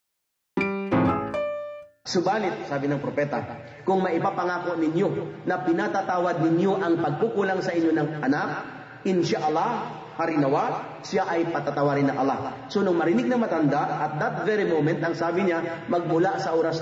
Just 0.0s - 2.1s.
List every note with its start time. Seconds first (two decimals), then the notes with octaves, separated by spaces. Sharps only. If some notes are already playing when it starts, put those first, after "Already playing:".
0.57 G3 D7
0.91 A2 C3 D#3 F3 G#3 C4
1.06 A1 G#4 E6
1.34 D5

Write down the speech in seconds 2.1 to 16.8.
Subalit, sabi ng propeta, kung maipapangako ninyo na pinatatawad ninyo ang pagkukulang sa inyo ng anak, insyaAllah, harinawa, siya ay patatawarin ng Allah. So nung marinig ng matanda, at that very moment, ang sabi niya, magmula sa oras